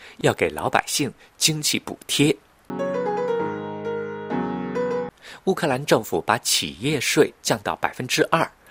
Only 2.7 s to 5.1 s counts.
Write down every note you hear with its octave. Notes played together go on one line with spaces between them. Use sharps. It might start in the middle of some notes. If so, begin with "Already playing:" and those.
Already playing: E2 C#3 F#3
C#5
B4
G#4
B4
A#4
G#2 D#3 G#3
A#4
E2 C#3 F#3
B4
B4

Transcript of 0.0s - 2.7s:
要给老百姓经济补贴。